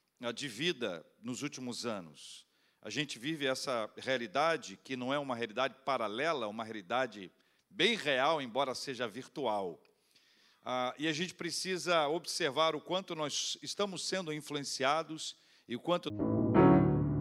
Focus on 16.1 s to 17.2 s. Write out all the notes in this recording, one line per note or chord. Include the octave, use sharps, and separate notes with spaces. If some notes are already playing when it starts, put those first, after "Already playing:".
Already playing: G#2
A1 A2
B1 B2
D2 A2 D3 F#3 C#4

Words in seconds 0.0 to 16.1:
de vida nos últimos anos. A gente vive essa realidade que não é uma realidade paralela, uma realidade bem real, embora seja virtual. Ah, e a gente precisa observar o quanto nós estamos sendo influenciados e o quanto